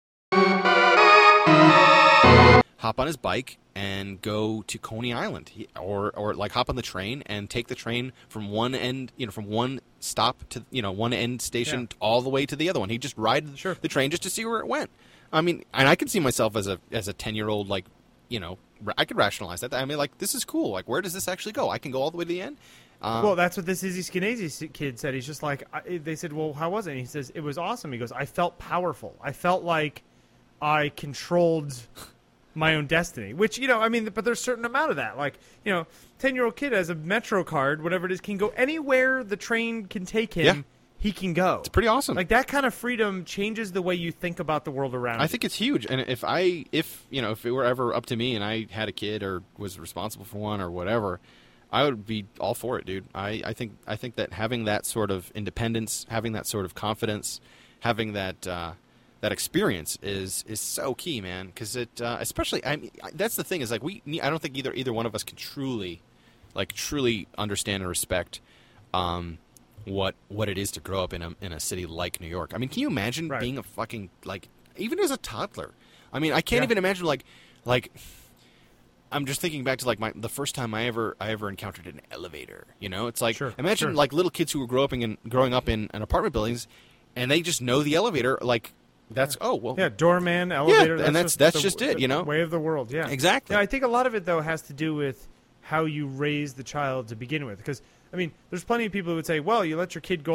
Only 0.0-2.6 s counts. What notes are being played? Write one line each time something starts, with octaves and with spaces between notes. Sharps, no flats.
F#3 G3 C#6
F4 B4 D5 F#5
G#4 D#5 A#5 C#6 D#6
D#3 F3 D#4 E5 B5
C#5 D#5 A5 A#5 E6
F2 B2 A3 B3 F#4 C6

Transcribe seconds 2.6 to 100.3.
hop on his bike and go to Coney Island, he, or or like hop on the train and take the train from one end, you know, from one stop to you know one end station Yeah. all the way to the other one. He'd just ride Sure. the train just to see where it went. I mean, and I can see myself as a as a ten year old like you know I could rationalize that. I mean, like this is cool. Like where does this actually go? I can go all the way to the end. Um, Well, that's what this Izzy Skenazy kid said. He's just like, I, they said, well, how was it? And he says, it was awesome. He goes, I felt powerful. I felt like I controlled my own destiny. Which, you know, I mean, but there's a certain amount of that. Like, you know, 10 year old kid has a Metro card, whatever it is, can go anywhere the train can take him. Yeah. He can go. It's pretty awesome. Like that kind of freedom changes the way you think about the world around. I you. think it's huge. And if I, if you know, if it were ever up to me and I had a kid or was responsible for one or whatever, I would be all for it, dude. I, I think I think that having that sort of independence, having that sort of confidence, having that uh, that experience is is so key, man. Because it, uh, especially, I mean, that's the thing is like we, I don't think either either one of us can truly, like, truly understand and respect. Um, what what it is to grow up in a in a city like New York. I mean, can you imagine Right. being a fucking like even as a toddler? I mean, I can't Yeah. even imagine like like I'm just thinking back to like my the first time I ever I ever encountered an elevator. You know, it's like Sure, imagine sure. like little kids who were growing up in growing up in, in apartment buildings, and they just know the elevator. Like that's oh well Yeah, doorman, elevator. and that's- that's the- just it, you know? way of the world. Yeah, Exactly. Yeah, I think a lot of it though has to do with how you raise the child to begin with. Because I mean, there's plenty of people who would say, "Well, you let your kid go